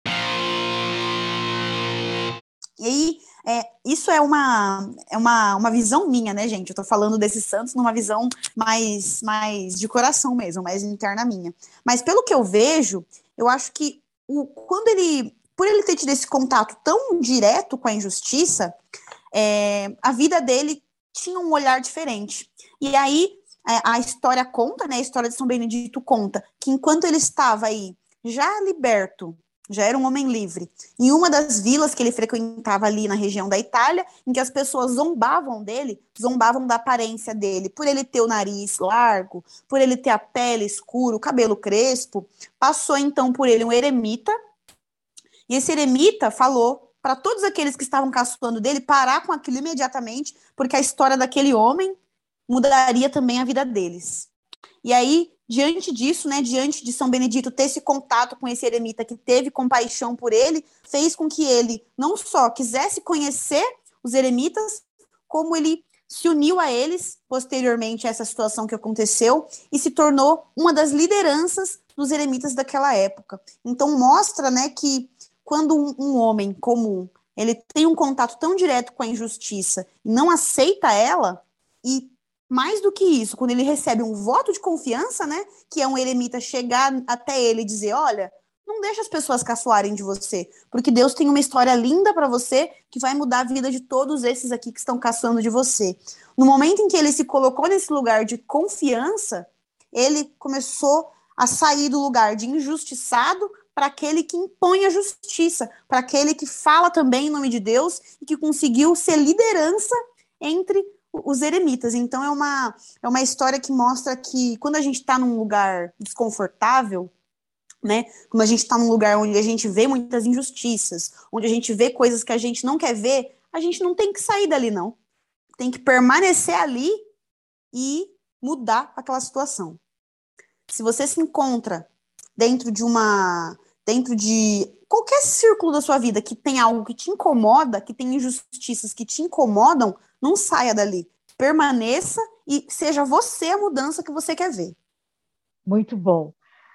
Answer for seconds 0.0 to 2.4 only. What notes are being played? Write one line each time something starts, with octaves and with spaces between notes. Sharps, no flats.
A#2 F3